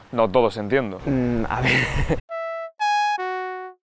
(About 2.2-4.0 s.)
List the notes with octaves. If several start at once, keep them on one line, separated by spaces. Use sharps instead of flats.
E5
G#5
F#4